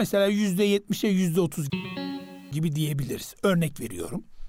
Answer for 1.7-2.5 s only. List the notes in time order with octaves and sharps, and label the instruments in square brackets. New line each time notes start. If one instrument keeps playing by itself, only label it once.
[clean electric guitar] F#3
F#3
C#4